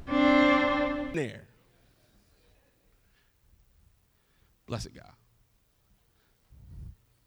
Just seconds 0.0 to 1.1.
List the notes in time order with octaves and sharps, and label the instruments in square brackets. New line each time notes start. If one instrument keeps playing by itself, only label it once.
[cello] C4 D4